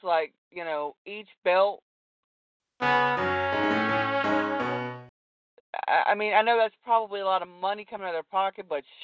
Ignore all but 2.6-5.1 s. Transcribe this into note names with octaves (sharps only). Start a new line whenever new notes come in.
C#3 B3 C#4
F#2 F#3 C#4
G#2 G#3
G#3
A2 A3
A2 A3
G#2 G#3
B2 B3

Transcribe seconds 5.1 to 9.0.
I, I mean, I know that's probably a lot of money coming out of their pocket, but